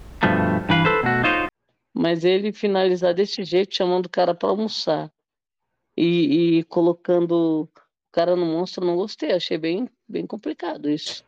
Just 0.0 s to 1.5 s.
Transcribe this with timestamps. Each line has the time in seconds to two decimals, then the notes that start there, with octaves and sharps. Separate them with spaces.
0.23 G2 B2 F3 A3
0.69 G2 E3 B4 F5
0.85 A4 B4 C5
1.03 B2 A3 F#4
1.24 D#4 F4 C5 C#5 D#5